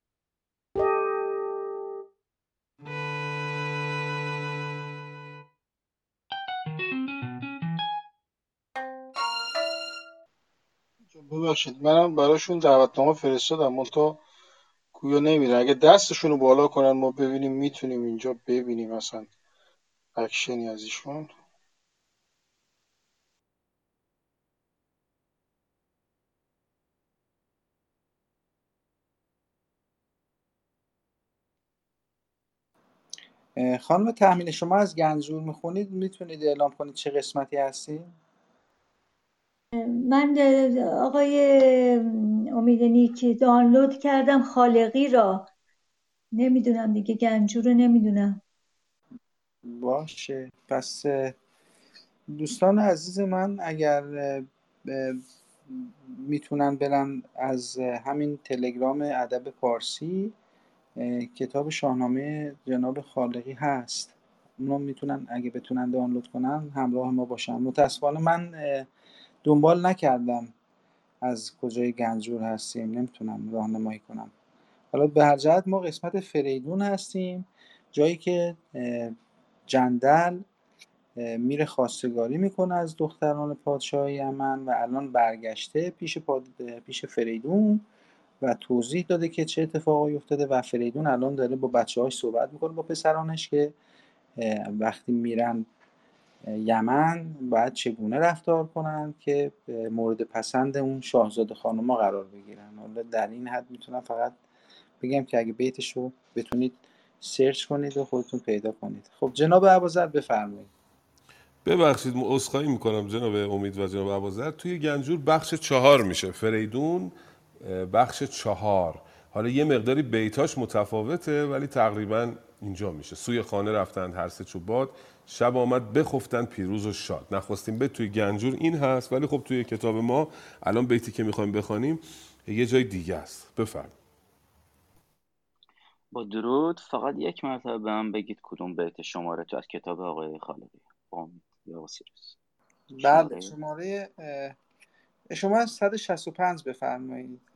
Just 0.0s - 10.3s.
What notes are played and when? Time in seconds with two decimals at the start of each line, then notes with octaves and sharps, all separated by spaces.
0.76 G4 A4 D#5
2.83 D3 B4
6.32 G5
6.48 F#5
6.66 D#3
6.79 F#4
6.92 C4
7.08 C#4
7.22 B2
7.42 C#4
7.62 E3
7.79 G#5
8.76 C4
9.16 A#3 F5 C#6 F6
9.55 E4 D5 E5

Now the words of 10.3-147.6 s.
ببخشید منم براشون دعوتنامه فرستادم. منتها گویا نمیره اگه دستشون رو بالا کنن ما ببینیم می‌تونیم اینجا ببینیم اصلا. اکشنی از ایشون. خانم تحمیل شما از گنجور می‌خونید؟ می‌تونید اعلام کنید چه قسمتی هستی؟ من آقای امید نیکی دانلود کردم خالقی را. نمی‌دونم دیگه گنجور رو نمی‌دونم. باشه. پس دوستان عزیز من اگر می‌تونن برن از همین تلگرام ادب پارسی کتاب شاهنامه جناب خالقی هست. اونو می‌تونن اگه بتونن دانلود کنن همراه ما باشن. متاسفانه من دنبال نکردم از کجای گنجور هستیم. نمی‌تونم راهنمایی کنم. حالا به هر جهت ما قسمت فریدون هستیم. جایی که جندل میره خواستگاری می‌کنه از دختران پادشاه یمن و الان برگشته پیش, پاد... پیش فریدون. و توضیح داده که چه اتفاقی افتاده و فریدون الان داره با بچه هاش صحبت می‌کنه با پسرانش که وقتی میرن یمن باید چگونه رفتار کنن که مورد پسند اون شاهزاده خانوما قرار بگیرن. حالا در این حد می‌تونم فقط بگم که اگه بیتش رو بتونید سرچ کنید و خودتون پیدا کنید. خب جناب عبازر بفرمایید. ببخشید عذرخواهی می‌کنم جناب امید و جناب عبازر توی گنجور بخش چهار میشه. فریدون بخش چهار. حالا یه مقداری بیتاش متفاوته ولی تقریبا اینجا میشه. سوی خانه رفتند هر سه چوباد شب آمد بخفتن پیروز و شاد. نخواستیم به توی گنجور این هست ولی خب توی کتاب ما الان بیتی که می‌خوایم بخوانیم یه جای دیگه است. بفرم با درود. فقط یک مرتبه به من بگید کدوم بیت شماره تو از کتاب آقای خالقی؟ یا بعد شماره. شما 165 بفرمایید.